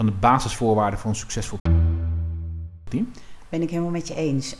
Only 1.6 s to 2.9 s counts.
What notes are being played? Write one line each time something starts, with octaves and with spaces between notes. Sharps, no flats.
E2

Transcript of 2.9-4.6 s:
team? Ben ik helemaal met je eens.